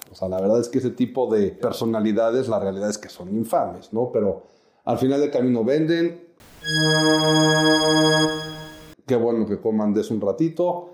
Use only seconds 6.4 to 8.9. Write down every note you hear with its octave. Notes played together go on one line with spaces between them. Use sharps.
D#3 G#6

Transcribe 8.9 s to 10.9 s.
qué bueno que coman de eso un ratito.